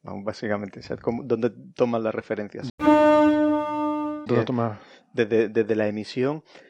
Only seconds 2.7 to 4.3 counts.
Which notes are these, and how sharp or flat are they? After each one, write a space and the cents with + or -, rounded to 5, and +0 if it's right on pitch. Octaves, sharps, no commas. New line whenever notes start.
D4 +45
D4 +35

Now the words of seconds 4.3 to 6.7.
¿Dónde tomas? Desde, desde la emisión